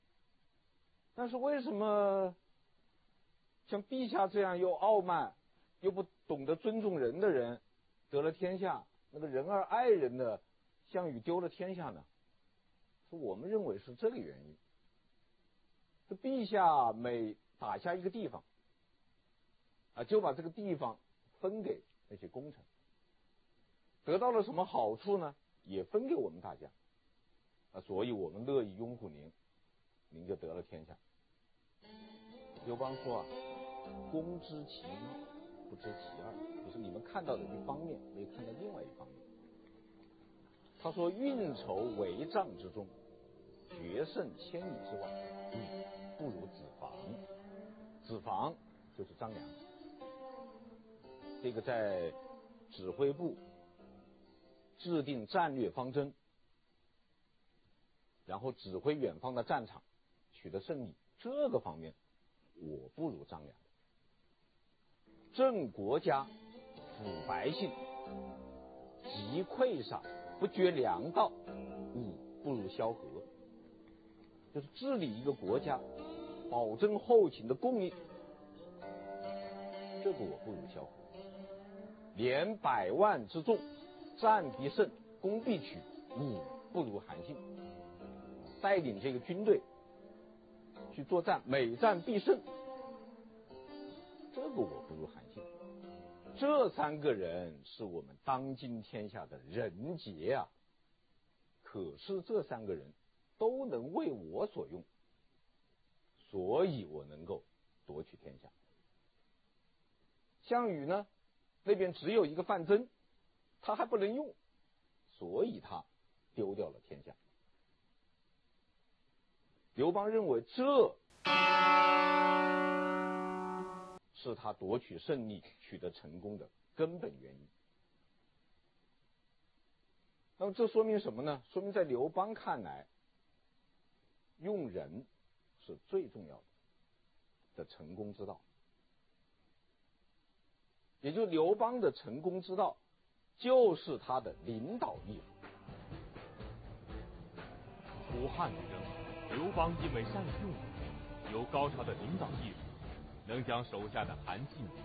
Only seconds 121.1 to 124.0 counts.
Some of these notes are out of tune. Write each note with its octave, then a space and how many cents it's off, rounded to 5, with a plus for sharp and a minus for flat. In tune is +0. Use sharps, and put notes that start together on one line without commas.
F#3 +5 D4 -10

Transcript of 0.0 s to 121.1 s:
但是为什么像陛下这样又傲慢又不懂得尊重人的人得了天下，那个仁而爱人的项羽丢了天下呢？说我们认为是这个原因。这陛下每打下一个地方啊，就把这个地方分给那些功臣，得到了什么好处呢？也分给我们大家，啊，所以我们乐意拥护您，您就得了天下。刘邦说啊，公知其一，不知其二，就是你们看到的一方面，没看到另外一方面。他说，运筹帷帐之中，决胜千里之外，不如子房。子房就是张良，这个在指挥部。制定战略方针，然后指挥远方的战场，取得胜利。这个方面，我不如张良。正国家，抚百姓，击溃杀，不绝粮道，吾不如萧何。就是治理一个国家，保证后勤的供应，这个我不如萧何。连百万之众。战必胜，攻必取，吾不如韩信。带领这个军队去作战，每战必胜，这个我不如韩信。这三个人是我们当今天下的人杰啊！可是这三个人都能为我所用，所以我能够夺取天下。项羽呢，那边只有一个范增。他还不能用，所以他丢掉了天下。刘邦认为这